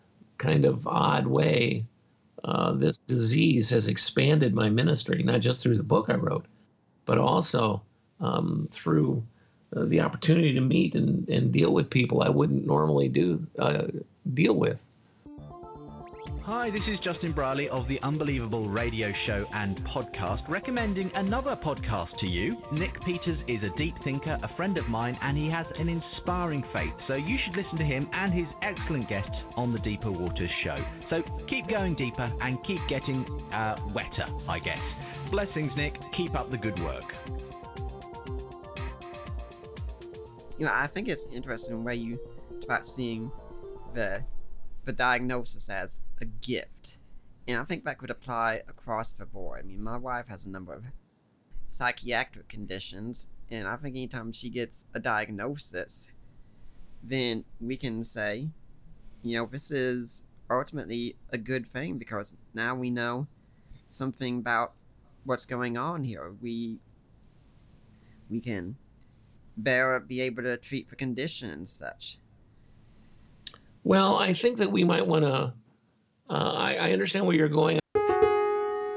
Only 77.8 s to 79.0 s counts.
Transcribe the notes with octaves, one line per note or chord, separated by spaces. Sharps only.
G#4
F#4
G#4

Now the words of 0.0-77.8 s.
kind of odd way, uh, this disease has expanded my ministry, not just through the book I wrote, but also um, through uh, the opportunity to meet and, and deal with people I wouldn't normally do uh, deal with. Hi, this is Justin Brierley of the Unbelievable Radio Show and podcast, recommending another podcast to you. Nick Peters is a deep thinker, a friend of mine, and he has an inspiring faith. So you should listen to him and his excellent guests on the Deeper Waters Show. So keep going deeper and keep getting uh, wetter, I guess. Blessings, Nick. Keep up the good work. You know, I think it's interesting where you about seeing the the diagnosis as a gift. And I think that could apply across the board. I mean, my wife has a number of psychiatric conditions, and I think anytime she gets a diagnosis, then we can say, you know, this is ultimately a good thing because now we know something about what's going on here. We we can better be able to treat the condition and such. Well, I think that we might want to. Uh, I, I, understand where you're going.